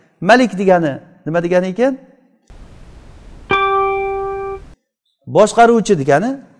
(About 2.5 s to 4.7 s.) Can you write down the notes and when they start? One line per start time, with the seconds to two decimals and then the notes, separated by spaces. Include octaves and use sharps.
3.51 G4 D6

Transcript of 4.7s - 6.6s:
Boshqaruvchi degani